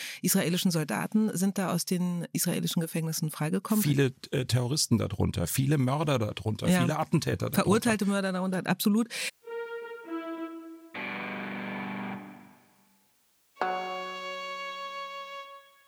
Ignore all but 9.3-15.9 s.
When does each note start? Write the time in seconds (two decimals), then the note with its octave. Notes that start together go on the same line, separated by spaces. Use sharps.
9.45 A#4
10.06 E4
10.95 G2 B2
13.61 F#3 C#5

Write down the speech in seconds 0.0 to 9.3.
israelischen Soldaten sind da aus den israelischen Gefängnissen freigekommen. Viele äh, Terroristen darunter, viele Mörder darunter, ja. viele Attentäter darunter. Verurteilte Mörder darunter, absolut.